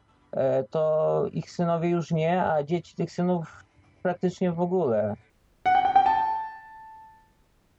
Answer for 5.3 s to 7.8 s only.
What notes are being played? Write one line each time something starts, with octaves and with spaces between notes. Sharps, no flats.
F#5
G5
G5
G5
A5